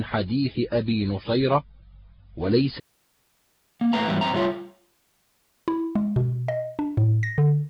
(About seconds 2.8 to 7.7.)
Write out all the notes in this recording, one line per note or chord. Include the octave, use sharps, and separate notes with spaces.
A#3
A2 A3 B4 F5 A#5
G#2 E3 F#3 G3 B3 E4
F#2 C4 A#5
F#3 G3 A3 F4 C#5
E4
G#3
B2
D#5
D4
A2
A#6
D3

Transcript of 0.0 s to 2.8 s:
حديث أبي نصيرة وليس